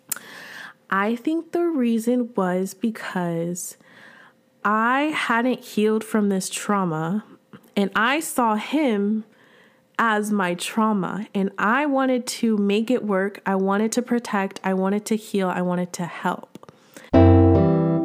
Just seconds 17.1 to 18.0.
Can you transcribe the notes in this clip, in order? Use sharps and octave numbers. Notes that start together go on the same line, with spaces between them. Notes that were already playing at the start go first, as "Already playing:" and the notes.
F#2 C4 E4
E3 G3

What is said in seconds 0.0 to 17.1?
I think the reason was because I hadn't healed from this trauma and I saw him as my trauma and I wanted to make it work. I wanted to protect, I wanted to heal, I wanted to help.